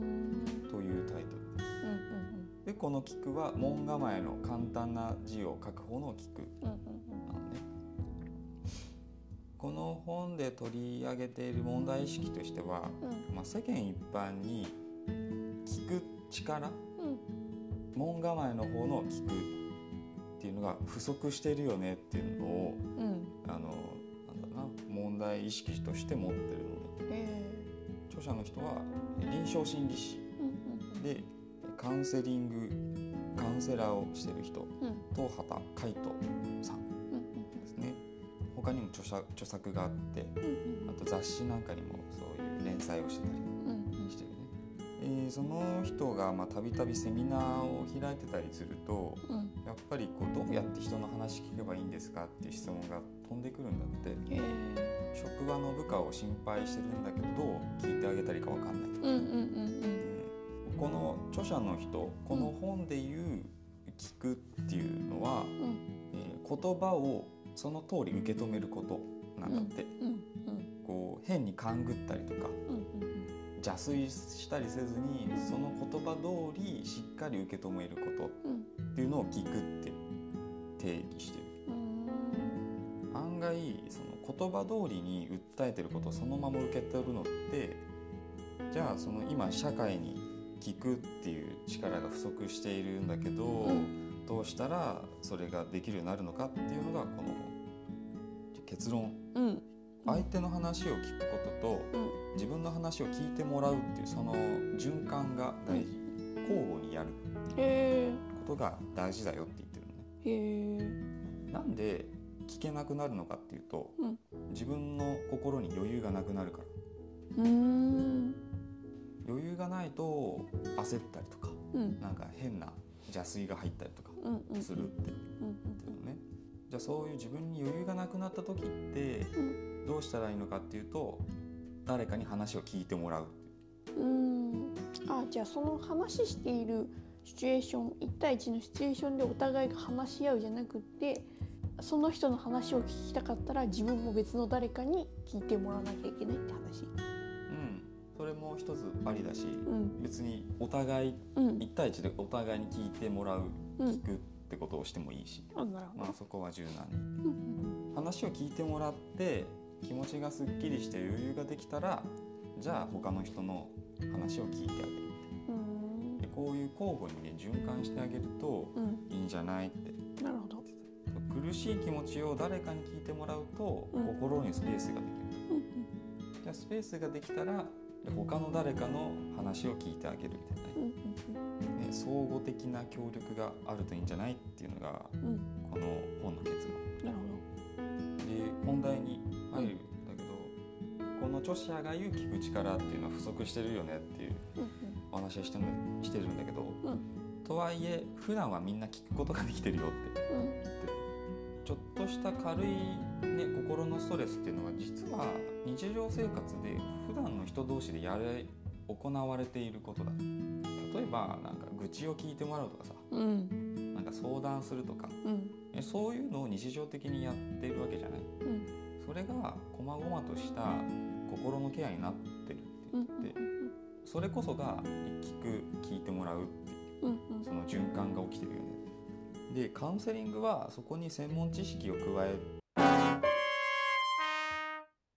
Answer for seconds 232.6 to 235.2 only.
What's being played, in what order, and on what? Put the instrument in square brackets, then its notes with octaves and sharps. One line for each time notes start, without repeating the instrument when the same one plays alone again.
[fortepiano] F2 C#4 G5 [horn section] C#3 B3 [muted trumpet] F#5
[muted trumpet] C#5 [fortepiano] D5 [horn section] C6
[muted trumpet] D#4